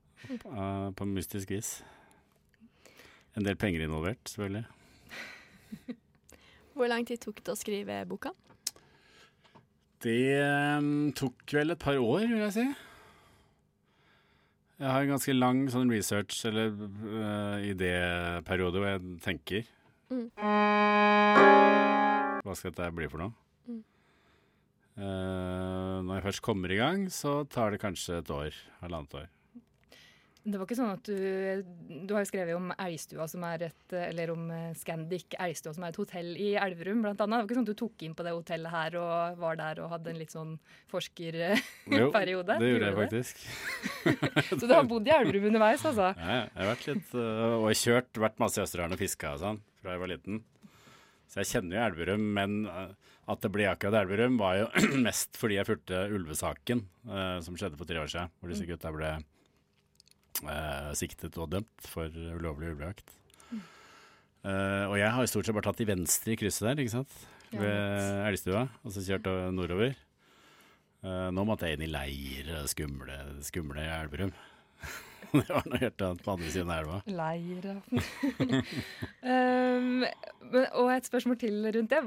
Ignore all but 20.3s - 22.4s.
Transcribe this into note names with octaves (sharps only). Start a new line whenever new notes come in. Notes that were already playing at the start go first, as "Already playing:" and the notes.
G#3
C#4 G4 D5